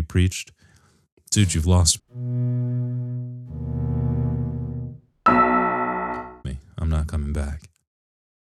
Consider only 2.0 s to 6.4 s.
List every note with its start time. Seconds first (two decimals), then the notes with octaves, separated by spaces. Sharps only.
2.12 B2
3.50 D#2 B2
5.26 B1 E6